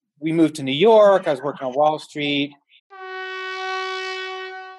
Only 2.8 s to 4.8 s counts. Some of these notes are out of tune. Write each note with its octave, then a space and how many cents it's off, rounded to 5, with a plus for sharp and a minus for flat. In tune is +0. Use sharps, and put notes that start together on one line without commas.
F#4 +25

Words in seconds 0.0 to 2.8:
we moved to New York. I was working on Wall Street.